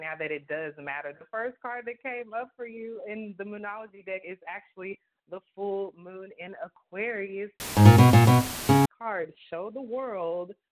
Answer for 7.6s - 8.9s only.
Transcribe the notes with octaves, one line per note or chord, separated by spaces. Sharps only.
G#2
A#2
B2
A#2
B2
C#3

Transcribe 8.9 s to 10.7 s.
card. Show the world